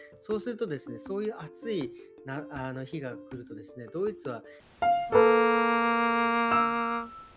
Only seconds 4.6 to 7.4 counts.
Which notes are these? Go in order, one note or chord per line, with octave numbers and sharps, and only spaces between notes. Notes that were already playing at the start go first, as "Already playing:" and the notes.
F5
A#3 A4 B4
E6 E7